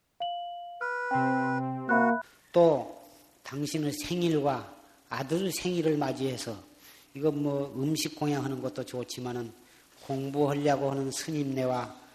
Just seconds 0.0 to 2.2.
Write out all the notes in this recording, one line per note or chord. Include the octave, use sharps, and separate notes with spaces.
F5 F#7
B4 F6
C3 C4 G5
A#3 F#4 E5 B5 F#6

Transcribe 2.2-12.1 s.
또 당신의 생일과 아들 생일을 맞이해서 이건 뭐 음식 공양하는 것도 좋지만은 공부하려고 하는 스님네와